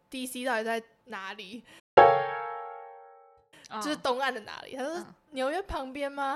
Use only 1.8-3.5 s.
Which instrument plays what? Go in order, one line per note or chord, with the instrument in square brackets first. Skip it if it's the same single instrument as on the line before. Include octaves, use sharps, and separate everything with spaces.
[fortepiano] A4 A#4 C#5 F5 G5 G#5